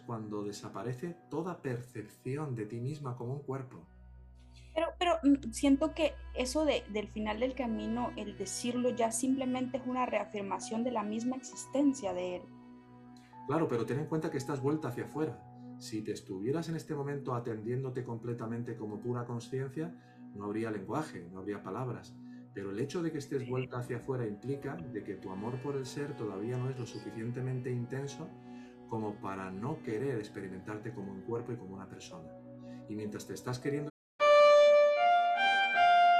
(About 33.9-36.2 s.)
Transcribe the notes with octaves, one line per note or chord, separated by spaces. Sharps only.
D5
F5
G5
F5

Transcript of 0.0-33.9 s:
cuando desaparece toda percepción de ti misma como un cuerpo pero, pero mm, siento que eso de, del final del camino, el decirlo ya simplemente es una reafirmación de la misma existencia de él. Claro, pero ten en cuenta que estás vuelta hacia afuera. Si te estuvieras en este momento atendiéndote completamente como pura conciencia, no habría lenguaje, no habría palabras. Pero el hecho de que estés vuelta hacia afuera implica de que tu amor por el ser todavía no es lo suficientemente intenso como para no querer experimentarte como un cuerpo y como una persona. Y mientras te estás queriendo